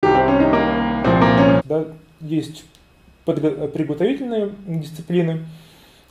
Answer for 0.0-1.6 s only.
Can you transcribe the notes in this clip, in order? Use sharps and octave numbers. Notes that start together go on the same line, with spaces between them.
C2 C3 D#3 G4
C4
C#4
D#4
A#3
C2 A#2 F3 C4
A#3
C#4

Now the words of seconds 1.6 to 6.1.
Да? Есть приготовительные дисциплины,